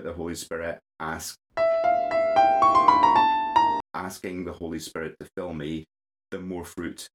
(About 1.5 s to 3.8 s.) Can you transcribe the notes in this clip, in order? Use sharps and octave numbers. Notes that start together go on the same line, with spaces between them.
E5
F5
E5
G5
C#6
C6
B5
A#5
A5
A#5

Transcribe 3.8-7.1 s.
asking the Holy Spirit to fill me, the more fruit